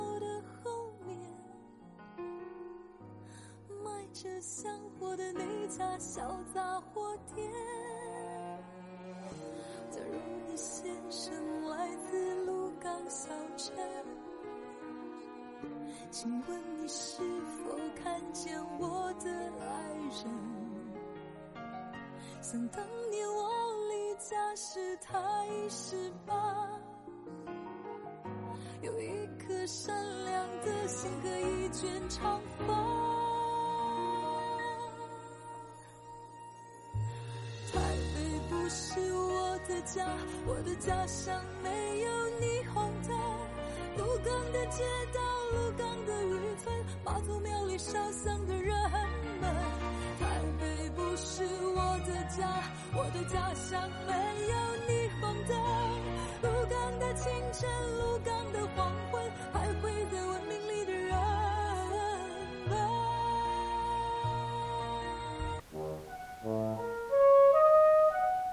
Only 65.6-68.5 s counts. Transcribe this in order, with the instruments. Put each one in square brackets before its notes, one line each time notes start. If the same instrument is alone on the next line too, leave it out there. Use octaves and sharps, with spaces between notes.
[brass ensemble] D#2
F#5
A2
A#4
C#5
D#5
F#5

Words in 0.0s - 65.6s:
的后面。着香火的那家小杂货店。假如你先生来自鹿港小镇，请问你是否看见我的爱人？想当年我离家时他已十八，有一颗善良的心和一卷长发。的家，我的家乡没有霓虹灯，鹿港的街道，鹿港的渔村，妈祖庙里烧香的人们。台北不是我的家，我的家乡没有你